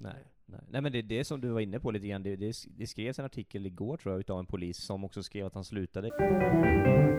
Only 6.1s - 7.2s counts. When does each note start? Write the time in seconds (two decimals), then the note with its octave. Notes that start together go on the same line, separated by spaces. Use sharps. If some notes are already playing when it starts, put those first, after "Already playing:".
Already playing: D4
6.19 G3 G4
6.30 F#3
6.40 F#3 B4
6.52 E3
6.63 A2 G4
6.69 F#2
6.74 G2
6.85 C3 C5
6.96 D3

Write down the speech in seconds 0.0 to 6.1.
Nej, nej. nej men det är det som du var inne på lite grann, det, det, det skrevs en artikel igår tror jag utav en polis som också skrev att han slutade